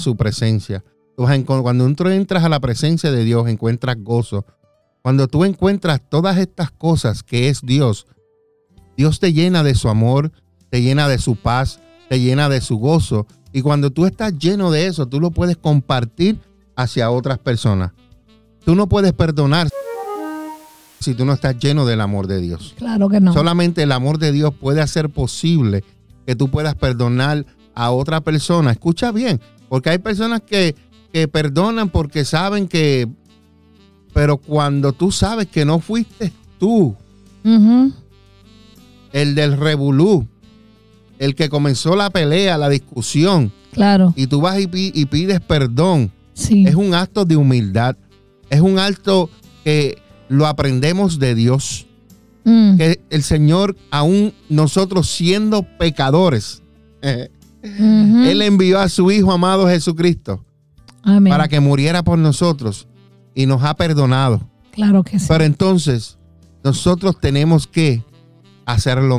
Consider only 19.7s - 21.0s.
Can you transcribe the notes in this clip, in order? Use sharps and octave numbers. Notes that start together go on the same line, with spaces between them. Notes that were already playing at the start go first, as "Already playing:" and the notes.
C#5
A#4
G4
G#4
D#4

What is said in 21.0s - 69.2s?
si tú no estás lleno del amor de Dios. claro que no. Solamente el amor de Dios puede hacer posible que tú puedas perdonar a otra persona. Escucha bien, porque hay personas que, que perdonan porque saben que, pero cuando tú sabes que no fuiste tú, el del revolú, el que comenzó la pelea, la discusión, Claro. y tú vas y pides perdón, Sí. es un acto de humildad, es un acto que lo aprendemos de Dios, Mm. que el Señor, aún nosotros siendo pecadores. Él envió a su Hijo amado Jesucristo Amén. para que muriera por nosotros y nos ha perdonado. Claro que sí. Pero entonces, nosotros tenemos que hacer lo